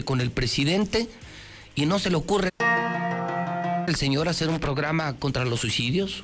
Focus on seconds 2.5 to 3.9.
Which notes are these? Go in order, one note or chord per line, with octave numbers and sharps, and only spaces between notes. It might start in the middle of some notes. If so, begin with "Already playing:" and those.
F3 A#3
F3
F3
C3
F3
F3
F3